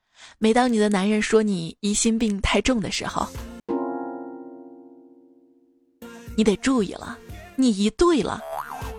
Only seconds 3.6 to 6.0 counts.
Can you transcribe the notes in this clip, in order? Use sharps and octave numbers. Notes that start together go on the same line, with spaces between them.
C4 C#4 E4 F4 A#4